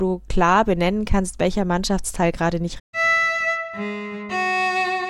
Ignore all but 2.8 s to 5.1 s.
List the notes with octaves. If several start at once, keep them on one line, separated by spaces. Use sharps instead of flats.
E5
G#3
F#4